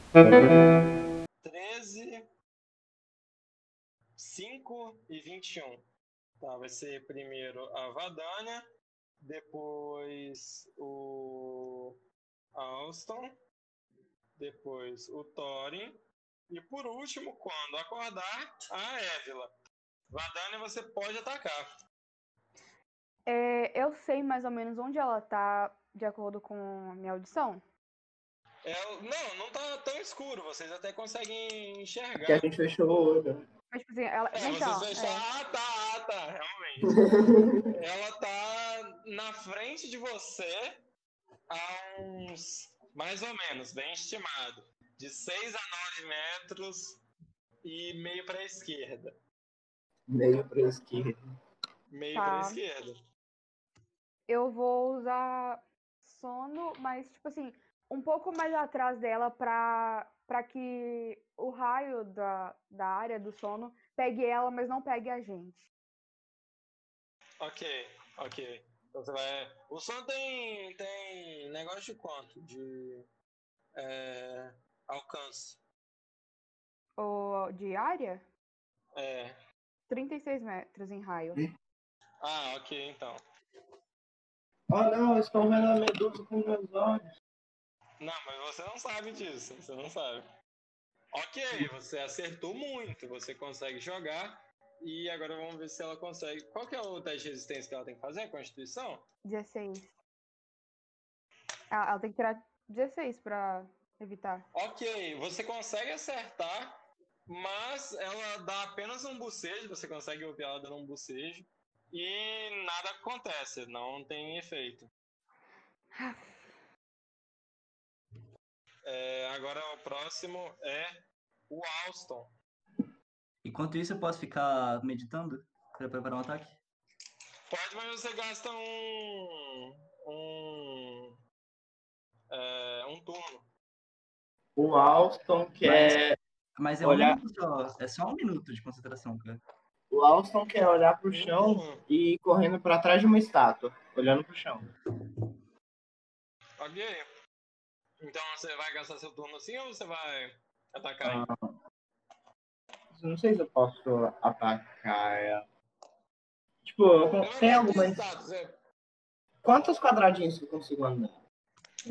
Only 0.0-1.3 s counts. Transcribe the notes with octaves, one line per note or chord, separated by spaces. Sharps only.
E3
A2
B3
C3
E3